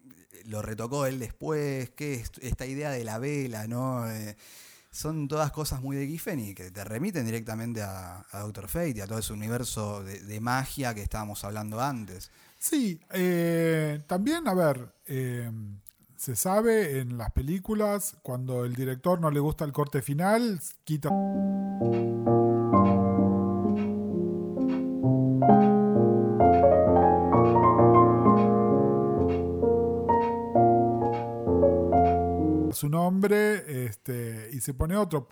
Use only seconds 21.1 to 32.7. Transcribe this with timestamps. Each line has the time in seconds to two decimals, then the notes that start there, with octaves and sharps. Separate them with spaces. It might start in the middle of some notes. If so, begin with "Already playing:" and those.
Already playing: G3 G5
21.34 G3
21.80 A#2
22.26 A#2
22.73 G2 C6
23.18 G2
23.65 G#3
24.10 F3
24.57 C4
25.03 C3
25.42 F5
25.48 G#3 G5
25.95 A#2
26.40 F2 F5
26.63 C#5
26.71 D#5
26.87 F2
26.96 G5
27.02 G#5
27.32 A#2 C#6
27.55 A#5
27.63 C6
27.78 A#2
27.94 C6
28.25 G#3 C6
28.70 C#3
29.17 F2
29.62 A#3
30.09 A#3 A#5
30.55 A#2 F5
31.01 A#3 G#5
31.47 F2
31.62 C#5
31.92 F2 F5
32.39 D#3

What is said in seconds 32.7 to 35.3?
su nombre este, y se pone otro.